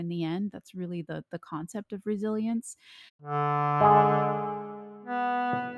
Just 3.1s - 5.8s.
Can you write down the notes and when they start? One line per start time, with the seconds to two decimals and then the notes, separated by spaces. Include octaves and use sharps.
3.22 D3
3.81 G#3 G#4
5.05 B3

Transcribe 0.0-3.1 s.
in the end. That's really the the concept of resilience.